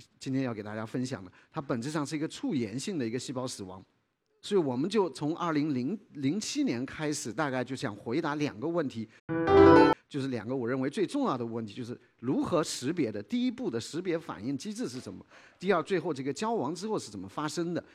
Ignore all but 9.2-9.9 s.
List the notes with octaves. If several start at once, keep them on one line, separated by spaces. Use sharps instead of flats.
E3
F#2 G4
E4
D3 B4
A4